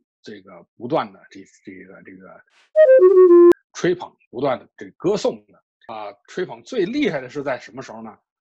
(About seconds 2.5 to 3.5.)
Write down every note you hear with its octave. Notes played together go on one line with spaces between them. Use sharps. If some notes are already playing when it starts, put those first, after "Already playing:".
D#5
C5
F#4
G4
F#4
F4